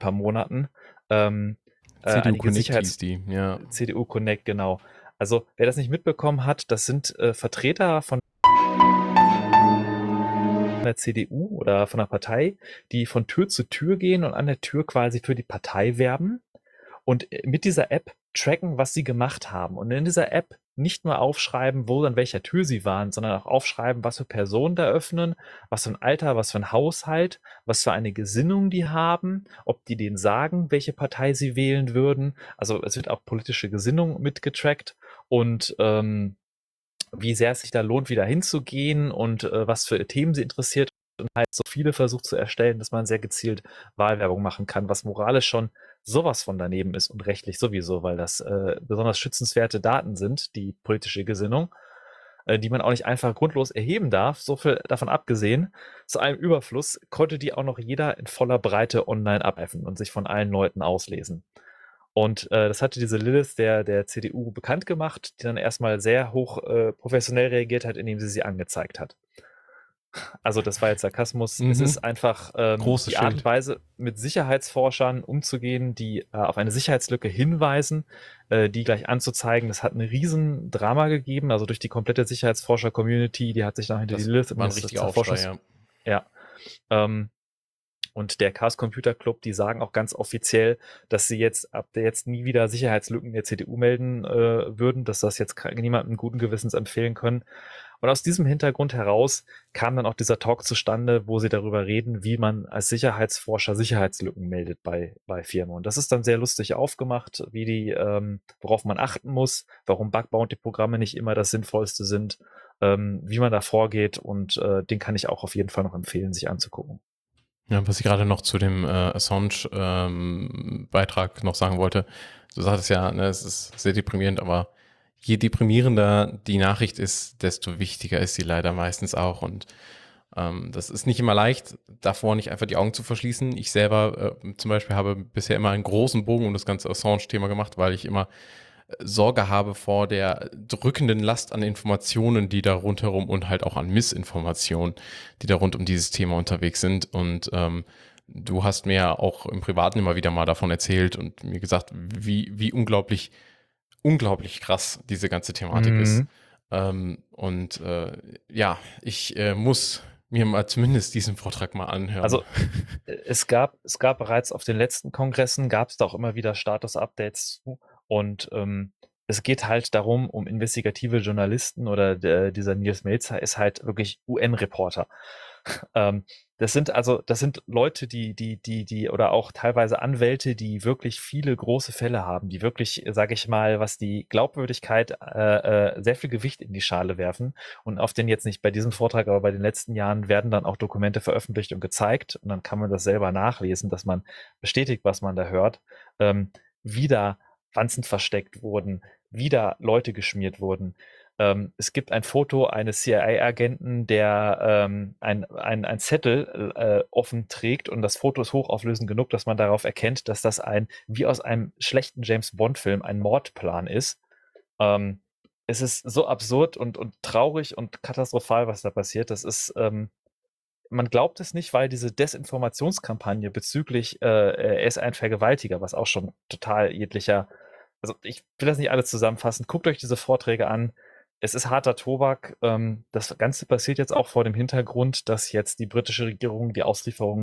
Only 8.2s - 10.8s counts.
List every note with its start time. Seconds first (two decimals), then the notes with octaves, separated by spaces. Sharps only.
8.44 F#3 B3 D#4 B5
8.80 B5
9.16 A2 G#3 D#4 A5
9.53 A5